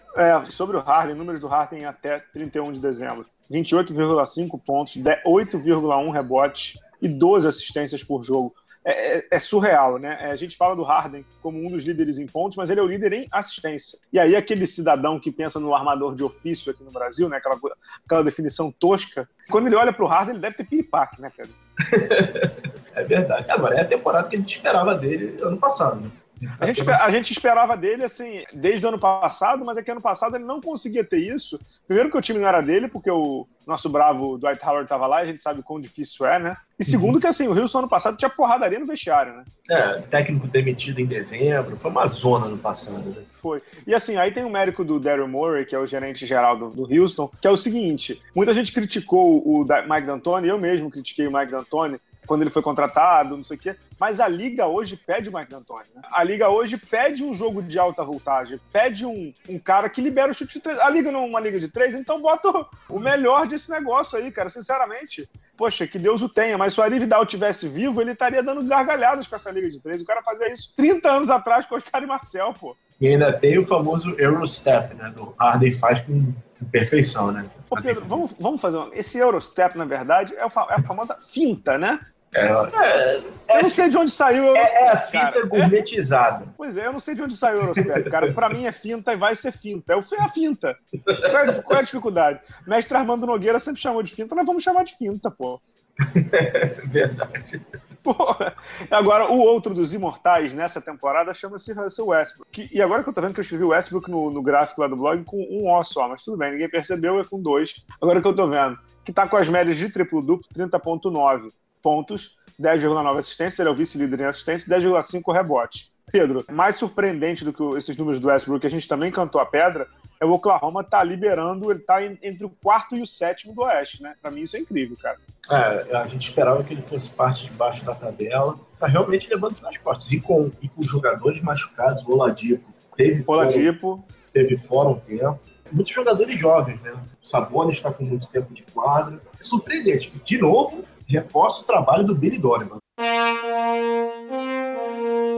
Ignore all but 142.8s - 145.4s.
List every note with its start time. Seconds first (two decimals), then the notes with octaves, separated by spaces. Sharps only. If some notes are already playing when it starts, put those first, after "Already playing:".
142.99 A#3
143.42 A#3
144.29 C4
144.73 A#3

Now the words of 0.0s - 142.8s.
É, sobre o Harden, números do Harden até 31 de dezembro. 28,5 pontos, 8,1 rebotes e 12 assistências por jogo. É, é, é, surreal, né? É, a gente fala do Harden como um dos líderes em pontos, mas ele é o líder em assistência. E aí aquele cidadão que pensa no armador de ofício aqui no Brasil, né? Aquela, aquela definição tosca, quando ele olha para o Harden, ele deve ter piripaque, né, Pedro? é verdade. Agora, é a temporada que a gente esperava dele ano passado, né? A gente, a gente esperava dele, assim, desde o ano passado, mas é que ano passado ele não conseguia ter isso. Primeiro que o time não era dele, porque o nosso bravo Dwight Howard estava lá, e a gente sabe quão difícil é, né? E segundo uhum. que, assim, o Wilson ano passado tinha porradaria no vestiário, né? É, técnico demitido em dezembro, foi uma zona no passado, né? Foi. E assim, aí tem o mérito do Daryl Morey, que é o gerente geral do, do Houston, que é o seguinte, muita gente criticou o Mike D'Antoni, eu mesmo critiquei o Mike D'Antoni, quando ele foi contratado, não sei o quê. Mas a liga hoje pede o Mike D'Antoni. Né? A liga hoje pede um jogo de alta voltagem, pede um, um cara que libera o chute de três. A liga não é uma liga de três, então bota o melhor desse negócio aí, cara. Sinceramente, poxa, que Deus o tenha, mas se o Arividal tivesse vivo, ele estaria dando gargalhadas com essa liga de três. O cara fazia isso 30 anos atrás com Oscar e Marcel, pô. E ainda tem o famoso Eurostep, né? Do Harden faz com perfeição, né? Pô, Pedro, vamos, vamos fazer uma... Esse Eurostep, na verdade, é, é a famosa finta, né? É, é, eu não sei de onde saiu o Eurostep, é, é a finta cara. gourmetizada. É, pois é, eu não sei de onde saiu o Eurostep, cara. Pra mim é finta e vai ser finta. É a finta. Qual é, qual é a dificuldade? Mestre Armando Nogueira sempre chamou de finta, nós vamos chamar de finta, pô. Verdade. Porra. Agora, o outro dos imortais nessa temporada chama-se Russell Westbrook. Que, e agora que eu tô vendo que eu escrevi o Westbrook no, no gráfico lá do blog com um O só, mas tudo bem, ninguém percebeu, é com dois. Agora que eu tô vendo, que tá com as médias de triplo-duplo 30.9 pontos, 10,9 assistência, ele é o vice-líder em assistência, 10,5 rebote. Pedro, mais surpreendente do que esses números do Westbrook, que a gente também cantou a pedra, é o Oklahoma tá liberando, ele tá entre o quarto e o sétimo do Oeste, né? Pra mim isso é incrível, cara. É, a gente esperava que ele fosse parte de baixo da tabela. Tá realmente levando nas costas. E com, e com jogadores machucados, o Oladipo teve Oladipo. Fora, teve fora um tempo. Muitos jogadores jovens, né? O Sabonis está com muito tempo de quadra. É surpreendente. De novo, reforça o trabalho do Billy Donovan.